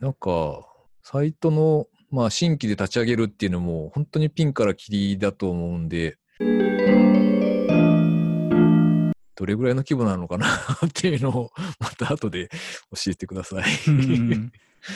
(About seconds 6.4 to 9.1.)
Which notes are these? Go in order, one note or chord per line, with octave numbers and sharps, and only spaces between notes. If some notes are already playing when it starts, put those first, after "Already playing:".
Already playing: G3 A#3 D4 G#4 B4
G4
B4
G3 A#3 D4 C5
C#5
D5
E3 A3 D4 F4 D#5
E3 A3 D4 F4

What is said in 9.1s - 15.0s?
どれぐらいの規模なのかなっていうのを、 また後で教えてください。うん